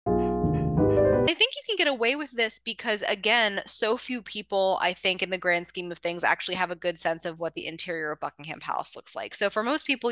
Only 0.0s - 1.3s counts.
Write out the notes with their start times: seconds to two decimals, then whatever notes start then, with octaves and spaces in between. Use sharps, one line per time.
0.06 B1 B2 F4 G#4
0.42 F1 D#2 D3
0.77 G#1 G#2 D#3 G4 B4
0.97 D5
1.05 C5
1.12 B2 G4 B4